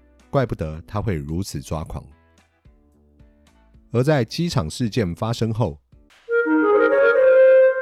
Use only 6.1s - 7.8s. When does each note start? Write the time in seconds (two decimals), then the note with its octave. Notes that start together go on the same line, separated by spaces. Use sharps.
6.29 A#4
6.45 D#4
6.62 G#4
6.74 C5
6.78 A#4
6.90 C#5
7.02 A#4
7.14 C5
7.26 C5